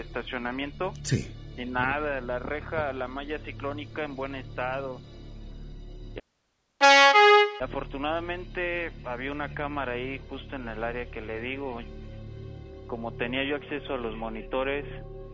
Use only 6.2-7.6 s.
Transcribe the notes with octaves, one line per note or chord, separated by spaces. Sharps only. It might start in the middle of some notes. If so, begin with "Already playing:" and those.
C#4
G#4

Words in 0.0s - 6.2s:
estacionamiento. Sí. Y nada, la reja, la malla ciclónica en buen estado. Y